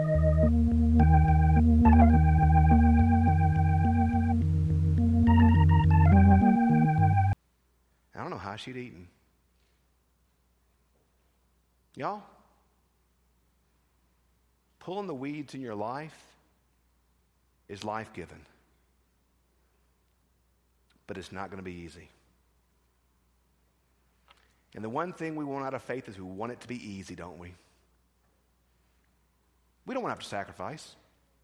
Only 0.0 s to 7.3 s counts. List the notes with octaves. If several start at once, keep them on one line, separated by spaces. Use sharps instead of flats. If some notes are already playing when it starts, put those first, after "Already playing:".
Already playing: D#3 D#5
D#2
A#3
D#2
D#3 G5
D#2
A#3
D#2 A5
G5
F5
D#3 G5
D#2
A#3
F2
D#3
F2
A#3
F2
D#3
F2
A#3
F2 A#5
A5
A#5
D#3
A#5
F2
A5
F5
G3 G5
A#3
D#3
G2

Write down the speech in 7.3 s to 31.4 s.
I don't know how she'd eaten. Y'all, pulling the weeds in your life is life giving. But it's not going to be easy. And the one thing we want out of faith is we want it to be easy, don't we? We don't want to have to sacrifice.